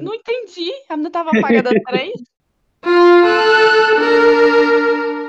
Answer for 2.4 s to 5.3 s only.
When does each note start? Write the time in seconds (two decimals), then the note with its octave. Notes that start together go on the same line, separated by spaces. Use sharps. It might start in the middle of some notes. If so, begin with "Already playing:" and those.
2.84 F4 F5
3.25 A4 F#6
3.96 D4 A#4